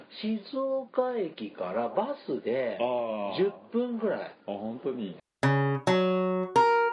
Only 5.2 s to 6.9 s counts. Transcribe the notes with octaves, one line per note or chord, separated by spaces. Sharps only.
C#3
F#3
A#4